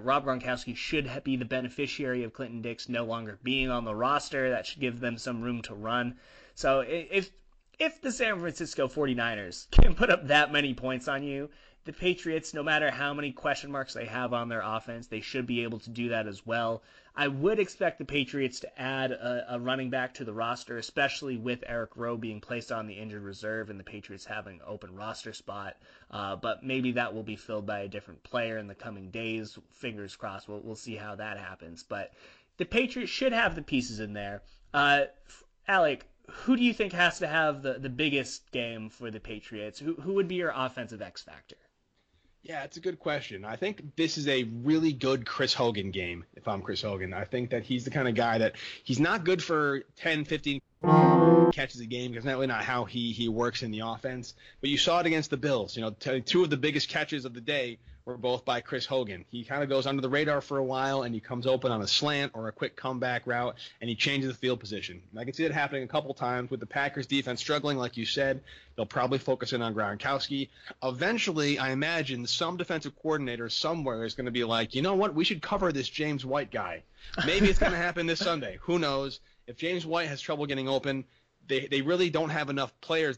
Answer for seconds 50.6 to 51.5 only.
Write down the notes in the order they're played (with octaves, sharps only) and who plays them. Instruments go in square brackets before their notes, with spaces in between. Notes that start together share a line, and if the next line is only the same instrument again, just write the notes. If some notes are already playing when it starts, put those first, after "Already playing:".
[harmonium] D#3 [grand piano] F3
[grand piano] C4
[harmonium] E3
[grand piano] F3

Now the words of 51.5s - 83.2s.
catches a game because that's really not how he, he works in the offense. But you saw it against the Bills. You know, t- two of the biggest catches of the day were both by Chris Hogan. He kind of goes under the radar for a while and he comes open on a slant or a quick comeback route and he changes the field position. And I can see that happening a couple times with the Packers defense struggling, like you said. They'll probably focus in on Gronkowski. Eventually, I imagine some defensive coordinator somewhere is going to be like, you know what, we should cover this James White guy. Maybe it's going to happen this Sunday. Who knows? If James White has trouble getting open, they they really don't have enough players.